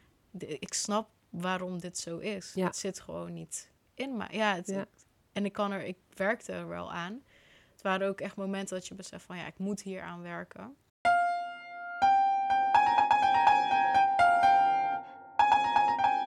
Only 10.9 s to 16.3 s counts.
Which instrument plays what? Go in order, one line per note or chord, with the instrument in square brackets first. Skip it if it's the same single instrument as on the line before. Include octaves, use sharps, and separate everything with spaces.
[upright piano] F5
G5
G5
G#5
A#5
G#5
G#5
G5
A#5
G#5
G5
G5
F5
G5
G#5
G#5
A#5
G#5
A#5
G5
G#5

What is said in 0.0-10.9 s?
ik snap waarom dit zo is. Ja. Het zit gewoon niet in mij. Ja, het, Ja. en ik kan er, ik werkte er wel aan. Het waren ook echt momenten dat je beseft van, ja, ik moet hier aan werken.